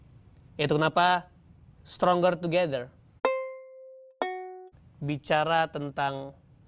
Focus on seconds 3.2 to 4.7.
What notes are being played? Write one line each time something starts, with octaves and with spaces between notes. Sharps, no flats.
C5
F#4